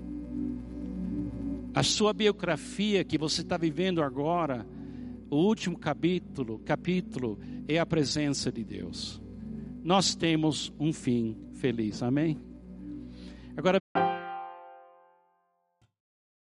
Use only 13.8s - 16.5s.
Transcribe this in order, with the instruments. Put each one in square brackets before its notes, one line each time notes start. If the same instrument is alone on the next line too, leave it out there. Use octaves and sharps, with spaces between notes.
[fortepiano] F3 G4 G5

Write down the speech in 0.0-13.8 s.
A sua biografia que você está vivendo agora, o último capítulo, capítulo é a presença de Deus nós temos um fim feliz. Amém? Agora